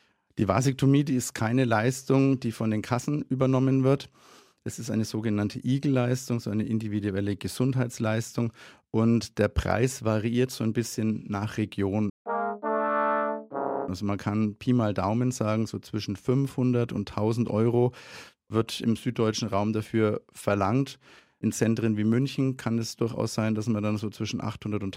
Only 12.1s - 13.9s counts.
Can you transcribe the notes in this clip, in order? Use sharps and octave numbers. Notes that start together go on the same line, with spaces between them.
G#3 A#3
A3 D4
C2 G#2 C#3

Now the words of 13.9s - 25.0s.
Also man kann Pi mal Daumen sagen, so zwischen 500 und 1000 Euro wird im süddeutschen Raum dafür verlangt. In Zentren wie München kann es durchaus sein, dass man dann so zwischen 800 und